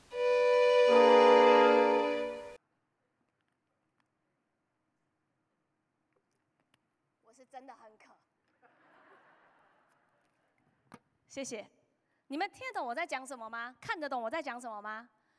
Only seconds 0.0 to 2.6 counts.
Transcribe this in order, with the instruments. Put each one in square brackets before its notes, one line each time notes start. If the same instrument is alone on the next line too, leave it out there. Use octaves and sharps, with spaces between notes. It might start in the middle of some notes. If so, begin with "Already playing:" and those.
[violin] B4 D5
[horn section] A#3 D4 G#4